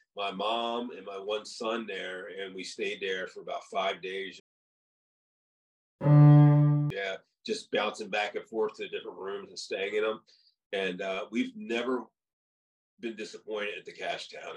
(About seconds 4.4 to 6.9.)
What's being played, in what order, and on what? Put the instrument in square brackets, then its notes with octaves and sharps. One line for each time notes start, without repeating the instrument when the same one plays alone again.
[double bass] D3